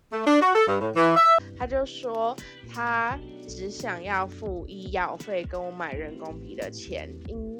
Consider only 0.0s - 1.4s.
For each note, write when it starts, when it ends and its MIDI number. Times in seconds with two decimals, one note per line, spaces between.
0.12 0.22 57
0.26 0.38 62
0.42 0.50 66
0.55 0.63 69
0.68 0.78 43
0.81 0.90 45
0.96 1.16 52
1.16 1.36 76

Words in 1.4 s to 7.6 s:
他就说他只想要付医药费跟我买人工皮的钱，因。